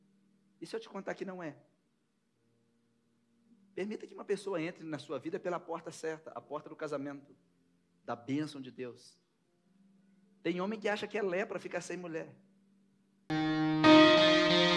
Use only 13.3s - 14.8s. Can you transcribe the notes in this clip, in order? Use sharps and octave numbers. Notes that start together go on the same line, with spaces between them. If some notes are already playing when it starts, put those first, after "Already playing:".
Already playing: D#3
F3 D#4
F3
F3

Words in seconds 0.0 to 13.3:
E se eu te contar que não é? Permita que uma pessoa entre na sua vida pela porta certa, a porta do casamento, da bênção de Deus. Tem homem que acha que é lepra ficar sem mulher